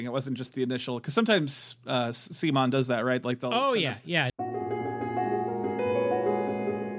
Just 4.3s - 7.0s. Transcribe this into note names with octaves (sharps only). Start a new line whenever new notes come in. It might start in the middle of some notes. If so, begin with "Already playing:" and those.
A#2 F#4
G#4
A#2
G#4
A#2
G#4
A#2 G#4
F#4
G#3
G#4
G#3 A#4
A#2 G#4
B4
A#2
C#5
A#2
F#4
G#3 G#4
A#2 G#4
A#2 G#4